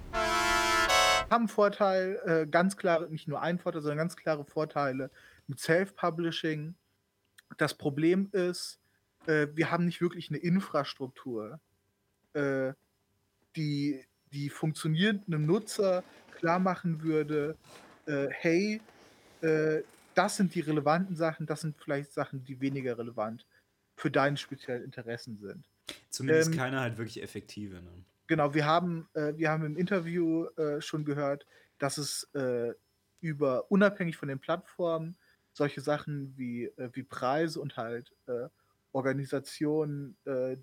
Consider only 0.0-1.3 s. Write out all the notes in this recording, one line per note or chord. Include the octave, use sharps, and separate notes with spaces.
A3 E4 F4
D#4 A4 C5 C#5 E5 F#5